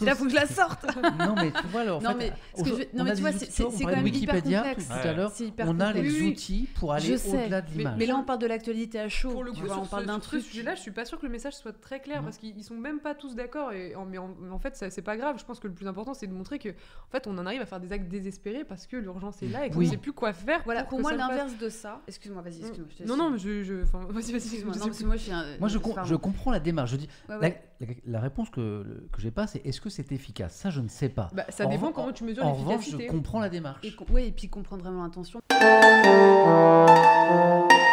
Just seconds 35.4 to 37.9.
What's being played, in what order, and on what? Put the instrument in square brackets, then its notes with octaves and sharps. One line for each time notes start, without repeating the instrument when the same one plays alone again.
[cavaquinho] G5
[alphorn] A3 [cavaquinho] A5
[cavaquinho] A5
[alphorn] G3 [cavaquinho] A#5
[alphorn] E3
[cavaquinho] A5
A#5
A5
[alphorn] F3
[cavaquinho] A#5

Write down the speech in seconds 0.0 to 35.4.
là, faut que je la sorte. non, mais tu vois, alors, en Non, fait, mais que je non, mais tu vois, c'est- quand même hyper Wikipédia complexe. tout à l'heure. Hyper On a les outils pour aller au-delà de l'image. Mais là, on parle de l'actualité à chaud. Pour le coup, vois, sur on parle d'un sur ce truc. sujet-là, je suis pas sûr que le message soit très clair Non. parce qu'ils ils sont même pas tous d'accord. Et en, mais en, en fait, c'est pas grave. Je pense que le plus important, c'est de montrer que, en fait, on en arrive à faire des actes désespérés parce que l'urgence est là et qu'on Oui. sait plus quoi faire. Voilà, pour moi, l'inverse de ça. Excuse-moi, vas-y, excuse-moi. je te Non, non, mais je. je... Enfin, vas-y, vas-y. Excuse-moi, plus. moi, je suis un. Moi, je, comprends la démarche. Je dis, la, réponse que, que j'ai pas, c'est est-ce que c'est efficace? Ça, je ne sais pas. Bah, ça En dépend comment tu mesures En revanche, je l'efficacité. comprends la démarche. Ouais, et puis comprendre vraiment l'intention.